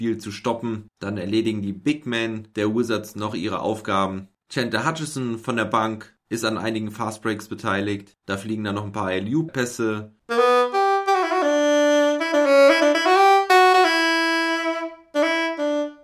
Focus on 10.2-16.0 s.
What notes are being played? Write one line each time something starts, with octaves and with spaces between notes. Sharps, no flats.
A#3
B3
G4
G4
F#4
E4
F#4
D4
E4
D4
C#4
E4
D4
E4
F#4
G4
F#4
F#4
E4
D4
E4
D4